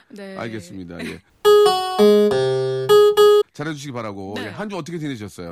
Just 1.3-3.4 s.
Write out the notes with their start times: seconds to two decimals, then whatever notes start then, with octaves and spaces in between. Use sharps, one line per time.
1.45 G#4
1.66 F#4
1.99 G#3
2.31 C3
2.89 G#4
3.17 G#4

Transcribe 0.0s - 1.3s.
네. 알겠습니다. 예.